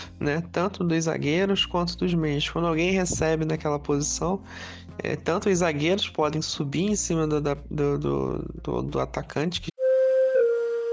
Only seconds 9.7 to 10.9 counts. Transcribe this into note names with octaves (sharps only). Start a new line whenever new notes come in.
C5
A#4